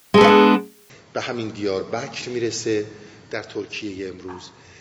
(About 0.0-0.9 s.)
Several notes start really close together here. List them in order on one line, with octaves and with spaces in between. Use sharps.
G#3 A4 B3 F4 D4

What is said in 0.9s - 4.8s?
به همین دیار بکر می‌رسه. ترکیه امروز